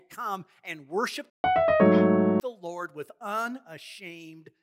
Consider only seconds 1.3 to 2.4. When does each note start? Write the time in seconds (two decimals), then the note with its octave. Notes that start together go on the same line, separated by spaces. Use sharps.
1.44 F#5
1.56 E5
1.68 D#5
1.80 G#2 F#3 A3 C#5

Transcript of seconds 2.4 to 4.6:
the Lord with unashamed